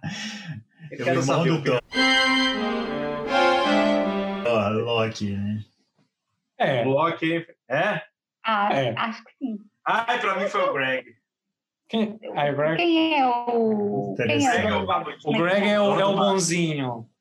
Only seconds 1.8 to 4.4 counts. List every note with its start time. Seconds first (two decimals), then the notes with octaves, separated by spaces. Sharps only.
1.93 C4 B5 G6 C7
2.55 G#3 A#3 G4
2.88 D3
3.27 C4 F4 C5 C#5 G5 G#5
3.66 G#3 D4 E5
4.03 G3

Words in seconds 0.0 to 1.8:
Eu o quero irmão saber do o opinião.